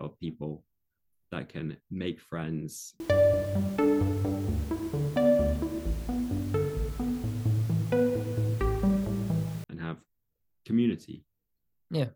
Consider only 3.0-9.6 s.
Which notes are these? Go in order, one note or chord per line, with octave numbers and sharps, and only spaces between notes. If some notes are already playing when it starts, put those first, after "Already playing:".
Already playing: E4
G2 D5
G2
G3
D4 A4
G2
G2
D2
E4
D3
B3 D5
D2
E4
A1
B3
G2
D3 A4
A1
B3
A2
A2
E3
B3 B4
A2
A2
A1 G4
G3
A2
E3